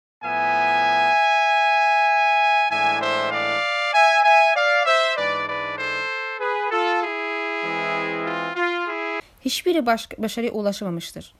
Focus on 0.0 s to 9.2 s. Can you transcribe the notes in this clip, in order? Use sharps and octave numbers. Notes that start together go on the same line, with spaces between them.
A2 F3 B3 E5 G#5
A2 E3 G#3 D4 E5 G#5
C5 E5
D5 F5
E5 G#5
E5 G#5
D5 F5
C5 E5
G#2 E3 G#3 D4 B4 D5
B4 D5
A4 C5
G#4 B4
F4 A4
E4 G#4
E3 G#3 C4
F4
F4
E4 G#4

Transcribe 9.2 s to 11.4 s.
Hiçbiri baş başarıya ulaşamamıştır.